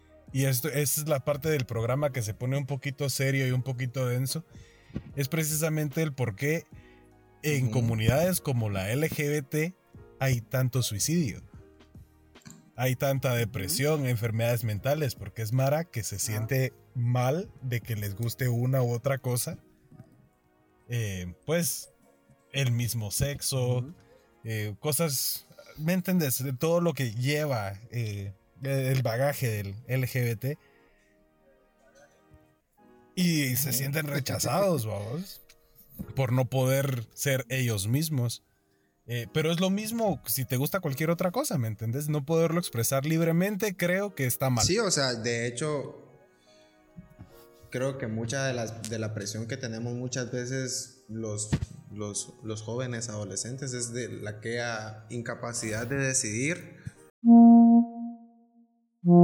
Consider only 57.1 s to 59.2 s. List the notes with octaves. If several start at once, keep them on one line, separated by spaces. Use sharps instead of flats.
A#3
F3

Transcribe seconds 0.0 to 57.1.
y esto, esta es la parte del programa que se pone un poquito serio y un poquito denso, es precisamente el por qué en comunidades como la LGBT hay tanto suicidio. Hay tanta depresión, enfermedades mentales, porque es Mara que se siente mal de que les guste una u otra cosa. Eh, pues el mismo sexo, eh, cosas, ¿me entiendes? De todo lo que lleva eh, el bagaje del LGBT. Y se sienten rechazados, vamos, por no poder ser ellos mismos. Eh, pero es lo mismo si te gusta cualquier otra cosa, ¿me entiendes? No poderlo expresar libremente creo que está mal. Sí, o sea, de hecho, creo que mucha de la, de la presión que tenemos muchas veces los, los, los jóvenes adolescentes es de la que incapacidad de decidir.